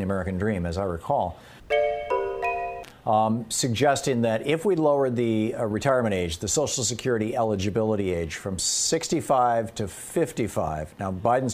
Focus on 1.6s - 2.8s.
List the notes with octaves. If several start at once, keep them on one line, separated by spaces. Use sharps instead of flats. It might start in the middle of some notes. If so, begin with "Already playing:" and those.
A4 D5 F5 C#7 G7
G4 A#4 C5 B5
F5 B5 D#7